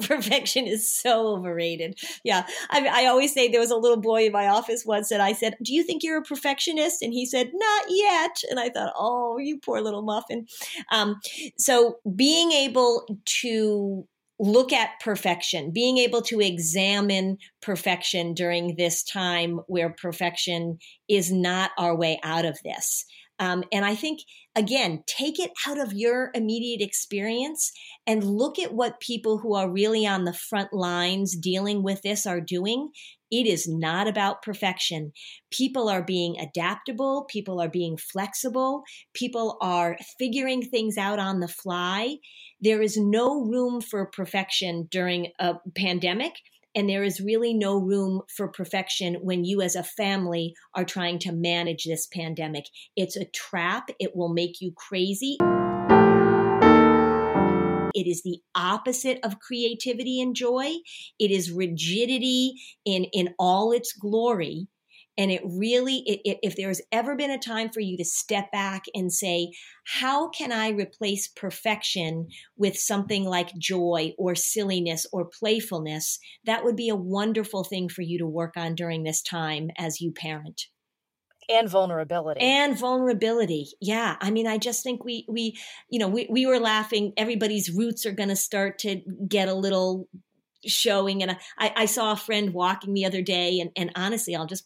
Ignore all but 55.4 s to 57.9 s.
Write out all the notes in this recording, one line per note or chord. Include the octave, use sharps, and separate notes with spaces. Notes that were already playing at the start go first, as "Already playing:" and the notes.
Already playing: C2 A#2 F3 C4 D#4 F4
A#1 A2 F3 A3 G4
D#2 D#3 A#3 A4
F2 D3 G3